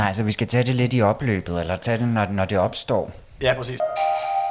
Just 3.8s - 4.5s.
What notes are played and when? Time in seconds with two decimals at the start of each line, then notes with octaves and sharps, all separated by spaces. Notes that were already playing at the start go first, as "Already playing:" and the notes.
Already playing: D#5 F5
3.96 G5
4.15 G#5
4.18 G5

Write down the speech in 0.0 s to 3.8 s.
Nej, så vi skal tage det lidt i opløbet, eller tage det, når, når det opstår, Ja, præcis.